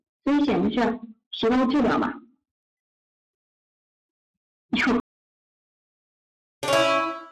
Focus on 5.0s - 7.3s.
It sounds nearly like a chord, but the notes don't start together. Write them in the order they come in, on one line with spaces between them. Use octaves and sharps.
D4 C#4 E4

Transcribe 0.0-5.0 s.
所以显的是提高质量吧？有